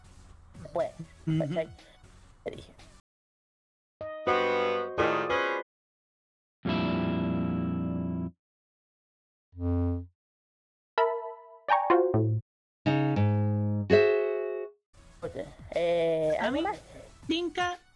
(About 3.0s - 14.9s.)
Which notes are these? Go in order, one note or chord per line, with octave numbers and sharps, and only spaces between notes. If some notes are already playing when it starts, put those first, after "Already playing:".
D#5
G2 B3 F#4 C5 D#5
A2 D#3 F4 G#4 D5
C#4 G#4 B4 C5
F2 A#2 G3 A#3 D4 E4
F2
A#4 E5 A5 B5
D5 G5 G#5 A#5 C#6
F4 F#4 C5
A2
C#3 D#4
G#2
F#4 G#4 C5 E5